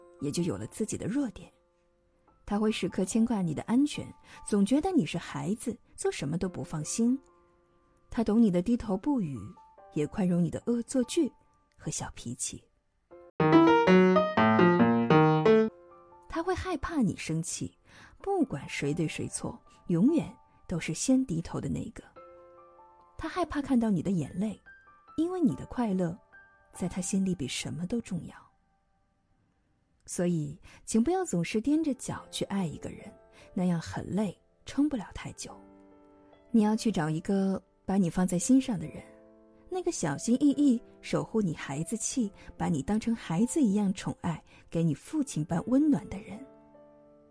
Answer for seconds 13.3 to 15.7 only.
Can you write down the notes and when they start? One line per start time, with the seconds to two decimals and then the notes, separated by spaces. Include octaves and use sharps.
13.40 D#3
13.52 E4
13.67 A#4
13.87 F#3
14.16 D#5
14.37 A2
14.59 F3
14.79 A#2
15.10 D#3
15.45 A3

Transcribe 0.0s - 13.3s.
也就有了自己的弱点，他会时刻牵挂你的安全，总觉得你是孩子，做什么都不放心。他懂你的低头不语，也宽容你的恶作剧和小脾气。